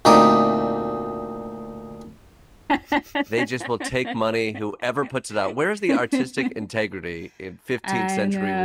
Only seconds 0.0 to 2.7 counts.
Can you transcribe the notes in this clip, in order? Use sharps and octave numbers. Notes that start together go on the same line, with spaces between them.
D2 A#2 C4 D#4 D6 D#6